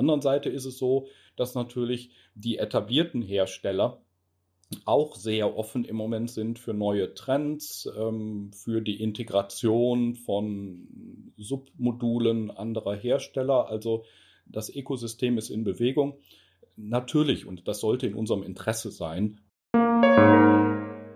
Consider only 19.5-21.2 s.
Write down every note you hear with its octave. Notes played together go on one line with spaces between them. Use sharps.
A#3
C#5
G#2
A#4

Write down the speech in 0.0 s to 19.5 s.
anderen Seite ist es so, dass natürlich die etablierten Hersteller auch sehr offen im Moment sind für neue Trends, ähm, für die Integration von Submodulen anderer Hersteller. Also das Ökosystem ist in Bewegung. Natürlich, und das sollte in unserem Interesse sein,